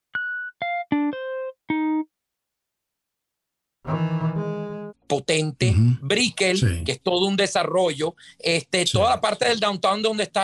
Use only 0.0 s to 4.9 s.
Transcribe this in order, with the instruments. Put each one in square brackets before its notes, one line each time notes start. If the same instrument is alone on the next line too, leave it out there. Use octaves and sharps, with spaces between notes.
[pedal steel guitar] F#6
F5
D4
C5
D#4
[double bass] D#3 E3
G#3